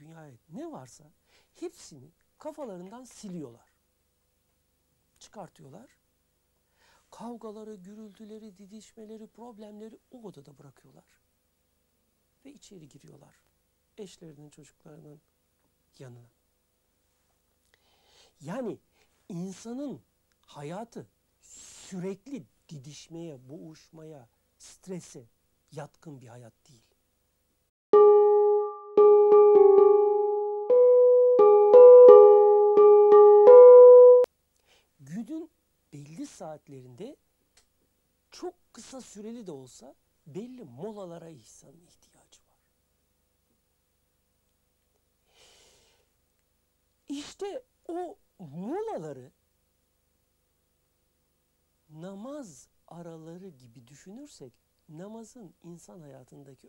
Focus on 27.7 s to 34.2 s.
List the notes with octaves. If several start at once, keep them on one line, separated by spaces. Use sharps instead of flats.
G#4
G#4
G#4
G4
G#4
B4
G#4
B4
G#4
G#4
G#4
B4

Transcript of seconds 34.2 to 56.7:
Günün belli saatlerinde çok kısa süreli de olsa belli molalara insanın ihtiyacı var. İşte o molaları namaz araları gibi düşünürsek namazın insan hayatındaki